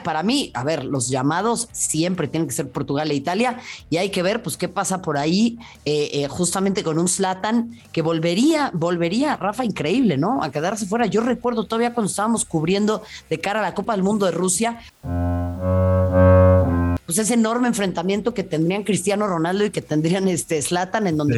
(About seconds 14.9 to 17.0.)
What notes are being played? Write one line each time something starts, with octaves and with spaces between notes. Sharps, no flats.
F2
F#2
F#2
F2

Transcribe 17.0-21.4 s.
pues ese enorme enfrentamiento que tendrían Cristiano Ronaldo y que tendrían este Slatan, en donde